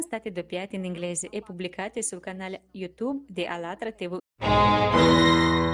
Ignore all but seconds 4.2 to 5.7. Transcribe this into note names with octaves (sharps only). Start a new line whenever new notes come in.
B1 G#2 G#3
E2 B4 C6 A#6